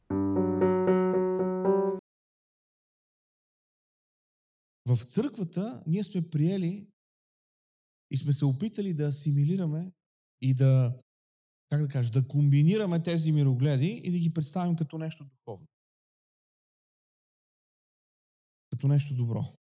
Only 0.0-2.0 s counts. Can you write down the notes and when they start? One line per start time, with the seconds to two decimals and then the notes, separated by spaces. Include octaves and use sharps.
0.10 G2
0.36 F#3
0.61 F#3
0.87 F#3
1.13 F#3
1.39 F#3
1.65 G3